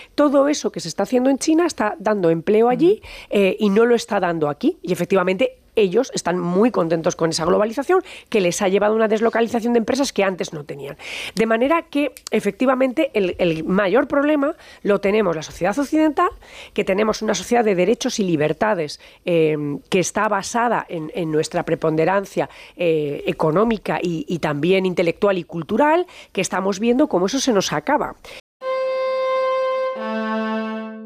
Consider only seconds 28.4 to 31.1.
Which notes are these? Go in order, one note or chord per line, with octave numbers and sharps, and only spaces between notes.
C5
A3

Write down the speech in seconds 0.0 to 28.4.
todo eso que se está haciendo en China está dando empleo allí eh, y no lo está dando aquí. Y efectivamente ellos están muy contentos con esa globalización que les ha llevado a una deslocalización de empresas que antes no tenían. De manera que efectivamente el, mayor problema lo tenemos la sociedad occidental, que tenemos una sociedad de derechos y libertades eh, que está basada en, nuestra preponderancia eh, económica y, también intelectual y cultural, que estamos viendo cómo eso se nos acaba.